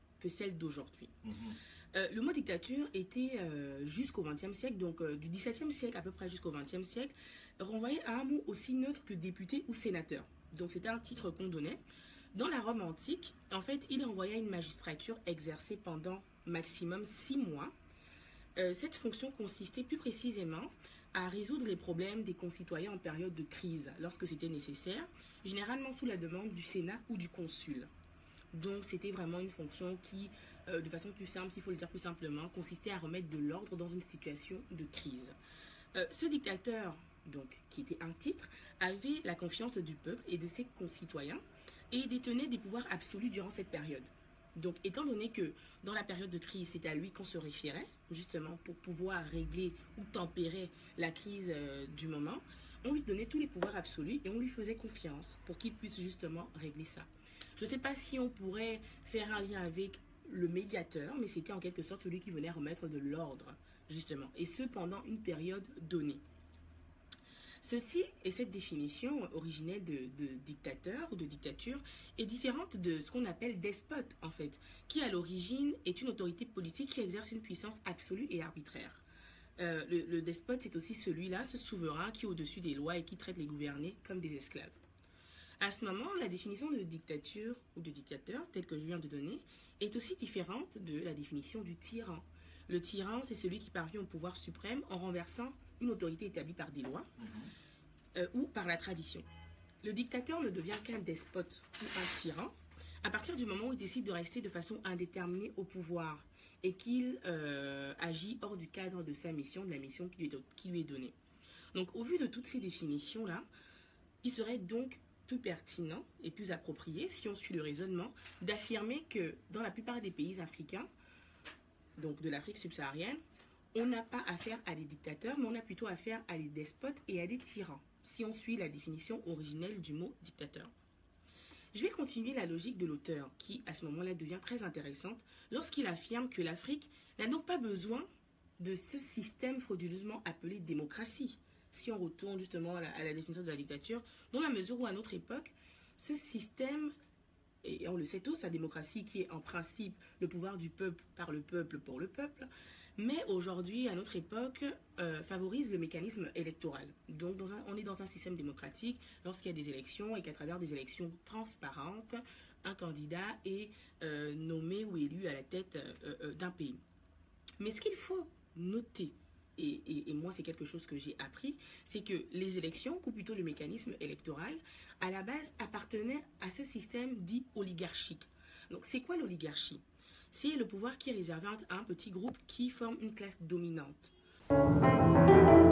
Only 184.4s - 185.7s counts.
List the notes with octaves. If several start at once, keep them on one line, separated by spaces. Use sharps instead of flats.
D2 C#4
E1
C3 C4
E2 C4
E2 C#4
G4
F1 F#4
A2 E4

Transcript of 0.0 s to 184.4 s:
que celle d'aujourd'hui. Mhm. Euh, le mot dictature était euh, jusqu'au XXe siècle, donc euh, du XVIIe siècle à peu près jusqu'au XXe siècle, renvoyé à un mot aussi neutre que député ou sénateur. Donc c'était un titre qu'on donnait. Dans la Rome antique, en fait, il renvoyait à une magistrature exercée pendant maximum six mois. Cette fonction consistait plus précisément à résoudre les problèmes des concitoyens en période de crise, lorsque c'était nécessaire, généralement sous la demande du Sénat ou du consul. Donc c'était vraiment une fonction qui, euh, de façon plus simple, s'il faut le dire plus simplement, consistait à remettre de l'ordre dans une situation de crise. Euh, ce dictateur, donc, qui était un titre, avait la confiance du peuple et de ses concitoyens et détenait des pouvoirs absolus durant cette période. Donc, étant donné que dans la période de crise, c'est à lui qu'on se référait, justement, pour pouvoir régler ou tempérer la crise euh, du moment, on lui donnait tous les pouvoirs absolus et on lui faisait confiance pour qu'il puisse justement régler ça. Je ne sais pas si on pourrait faire un lien avec le médiateur, mais c'était en quelque sorte celui qui venait remettre de l'ordre, justement, et ce pendant une période donnée. Ceci et cette définition originelle de, dictateur ou de dictature est différente de ce qu'on appelle despote, en fait, qui à l'origine est une autorité politique qui exerce une puissance absolue et arbitraire. Euh, le, le despote, c'est aussi celui-là, ce souverain qui est au-dessus des lois et qui traite les gouvernés comme des esclaves. À ce moment, la définition de dictature ou de dictateur, telle que je viens de donner, est aussi différente de la définition du tyran. Le tyran, c'est celui qui parvient au pouvoir suprême en renversant une autorité établie par des lois euh, ou par la tradition. Le dictateur ne devient qu'un despote ou un tyran à partir du moment où il décide de rester de façon indéterminée au pouvoir et qu'il euh, agit hors du cadre de sa mission, de la mission qui lui est donnée. Donc au vu de toutes ces définitions-là, il serait donc plus pertinent et plus approprié, si on suit le raisonnement, d'affirmer que dans la plupart des pays africains, donc de l'Afrique subsaharienne, on n'a pas affaire à des dictateurs, mais on a plutôt affaire à des despotes et à des tyrans, si on suit la définition originelle du mot dictateur. Je vais continuer la logique de l'auteur, qui à ce moment-là devient très intéressante, lorsqu'il affirme que l'Afrique n'a donc pas besoin de ce système frauduleusement appelé démocratie. Si on retourne justement à la, définition de la dictature, dans la mesure où à notre époque, ce système et on le sait tous, la démocratie qui est en principe le pouvoir du peuple par le peuple pour le peuple, mais aujourd'hui, à notre époque, euh, favorise le mécanisme électoral. Donc, on est dans un système démocratique lorsqu'il y a des élections et qu'à travers des élections transparentes, un candidat est euh, nommé ou élu à la tête euh, d'un pays. Mais ce qu'il faut noter, et moi c'est quelque chose que j'ai appris, c'est que les élections, ou plutôt le mécanisme électoral, à la base appartenaient à ce système dit oligarchique. Donc c'est quoi l'oligarchie? C'est le pouvoir qui est réservé à un petit groupe qui forme une classe dominante.